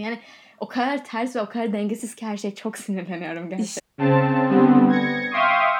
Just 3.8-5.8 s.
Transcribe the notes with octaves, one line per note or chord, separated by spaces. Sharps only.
C#3 C4 A5
D3 G3 B3 C4
G#6 A#6 C#7
E5 F5 G5 C6 C#6 D#6